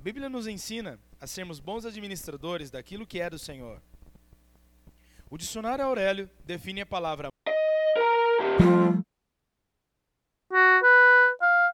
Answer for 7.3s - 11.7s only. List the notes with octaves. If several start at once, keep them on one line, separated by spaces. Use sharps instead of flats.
D#5
A#4 A#5
A#2 G4
B1 F2 F3 G3 A3 F4
F#4
B4
F5